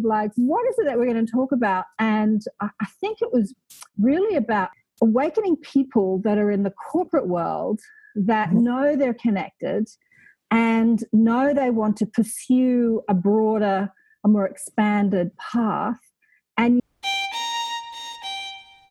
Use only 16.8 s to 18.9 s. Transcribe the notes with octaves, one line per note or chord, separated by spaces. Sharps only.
G5
A#5
A#5
G5